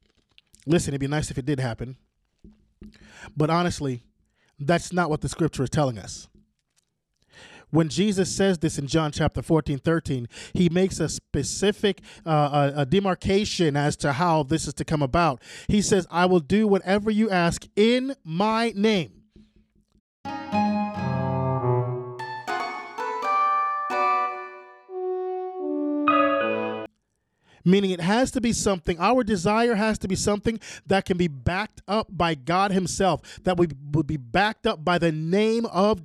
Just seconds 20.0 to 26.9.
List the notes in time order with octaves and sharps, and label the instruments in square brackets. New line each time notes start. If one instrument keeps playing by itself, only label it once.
[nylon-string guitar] C#4 D#4
G#3 G#5
[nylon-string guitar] F#2 E4 G#5 [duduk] C3
[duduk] B2
[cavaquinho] A5
F4 G#4 F#5
C#6
A4 B4
D5 G5
F#4 B4 D5
[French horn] F#4
D4
[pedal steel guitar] C#5 E5 D#6
[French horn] A2 [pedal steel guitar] B4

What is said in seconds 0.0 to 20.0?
listen, it'd be nice if it did happen. But honestly, that's not what the scripture is telling us. When Jesus says this in John chapter 14, 13, he makes a specific uh, a, a demarcation as to how this is to come about. He says, I will do whatever you ask in my name